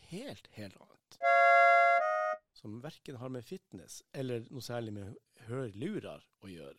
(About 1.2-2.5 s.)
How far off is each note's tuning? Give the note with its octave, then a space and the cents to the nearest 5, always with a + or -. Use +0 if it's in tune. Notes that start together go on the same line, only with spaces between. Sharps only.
C#5 +0 F5 -20
D#5 +0 F#5 -45